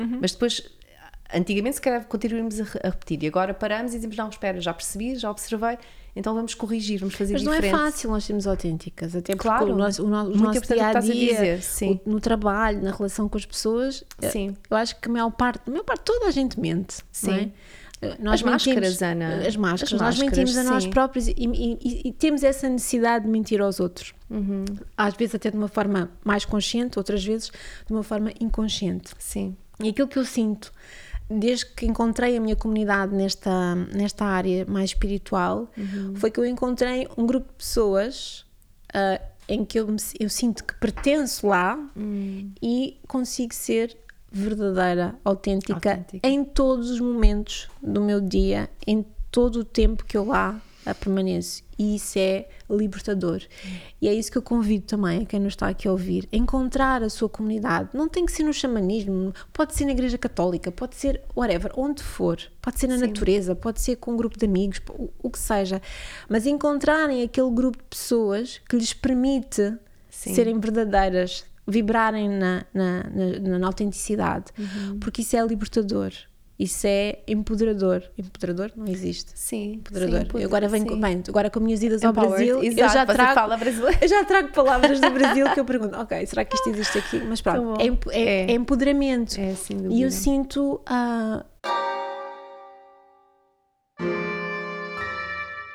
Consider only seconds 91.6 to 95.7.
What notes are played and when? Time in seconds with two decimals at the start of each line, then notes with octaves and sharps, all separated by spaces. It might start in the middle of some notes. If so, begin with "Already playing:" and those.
91.64 C#4 G4 G5 A#5
93.99 F3 G#3 C5 D5
94.97 E6 A#6